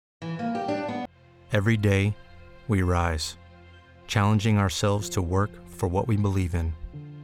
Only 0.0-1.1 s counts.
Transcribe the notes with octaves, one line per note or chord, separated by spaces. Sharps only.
E3
A#3
G4
D4
B3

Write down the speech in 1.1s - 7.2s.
Every day we rise, challenging ourselves to work for what we believe in.